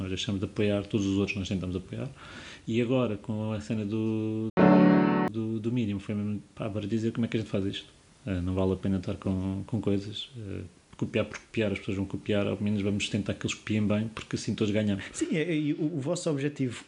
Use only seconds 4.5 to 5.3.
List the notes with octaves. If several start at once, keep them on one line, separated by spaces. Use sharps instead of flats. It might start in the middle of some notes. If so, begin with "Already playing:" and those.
E2 D3 F#3 A3 D4 F#4